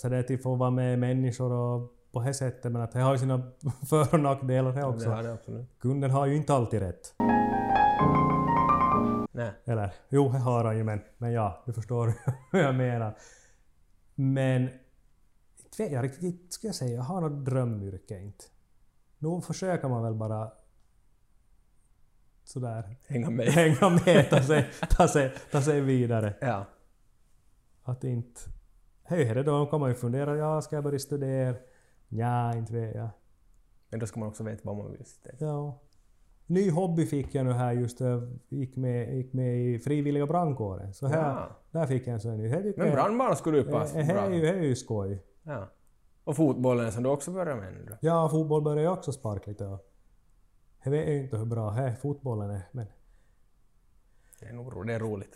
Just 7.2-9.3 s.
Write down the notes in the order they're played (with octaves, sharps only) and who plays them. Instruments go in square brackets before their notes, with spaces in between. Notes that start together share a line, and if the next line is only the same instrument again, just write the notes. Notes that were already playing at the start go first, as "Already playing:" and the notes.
Already playing: [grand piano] A#2 G#3 C4 D#4 A#5
G#5
G5
G5
G#5
F2 D3 G#3 C6
C6
C6
A#5
C6
D6
C6
A#2 G#3 D4 D6